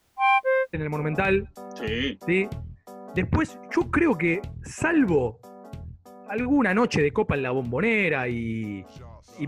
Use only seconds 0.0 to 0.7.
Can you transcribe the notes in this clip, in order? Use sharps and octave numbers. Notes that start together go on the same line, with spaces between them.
G5 C6
C5